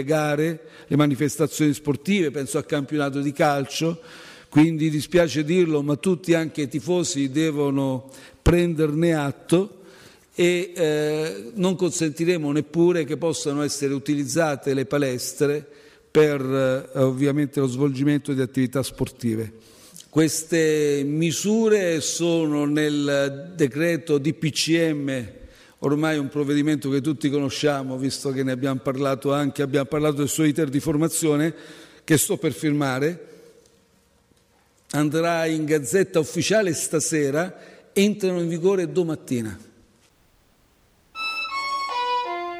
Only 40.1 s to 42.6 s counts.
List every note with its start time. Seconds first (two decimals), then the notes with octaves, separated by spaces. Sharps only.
41.17 E6
41.51 C#6
41.92 B4
42.27 F4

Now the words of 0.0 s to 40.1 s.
gare, le manifestazioni sportive, penso al campionato di calcio, quindi dispiace dirlo, ma tutti anche i tifosi devono prenderne atto e eh, non consentiremo neppure che possano essere utilizzate le palestre per eh, ovviamente lo svolgimento di attività sportive. Queste misure sono nel decreto DPCM ormai un provvedimento che tutti conosciamo, visto che ne abbiamo parlato anche, abbiamo parlato del suo iter di formazione, che sto per firmare, andrà in gazzetta ufficiale stasera, entrano in vigore domattina.